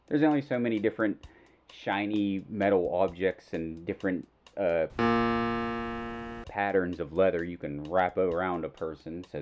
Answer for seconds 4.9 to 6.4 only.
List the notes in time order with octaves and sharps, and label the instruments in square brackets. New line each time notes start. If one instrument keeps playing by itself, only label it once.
[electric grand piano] A#2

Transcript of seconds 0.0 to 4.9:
There's only so many different shiny metal objects and different uh,